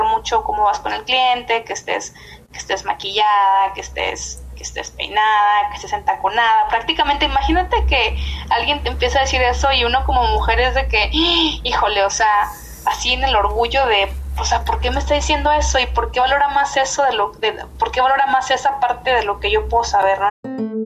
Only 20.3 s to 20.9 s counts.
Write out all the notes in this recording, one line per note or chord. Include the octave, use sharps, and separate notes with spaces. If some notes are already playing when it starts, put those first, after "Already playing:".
C4
A3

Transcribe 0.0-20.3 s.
mucho cómo vas con el cliente, que estés, que estés maquillada, que estés, que estés peinada, que estés entaconada, prácticamente imagínate que alguien te empieza a decir eso y uno como mujer es de que, híjole, o sea, así en el orgullo de o sea, ¿por qué me está diciendo eso? ¿Y por qué valora más eso de lo, por qué valora más esa parte de lo que yo puedo saber, ¿no?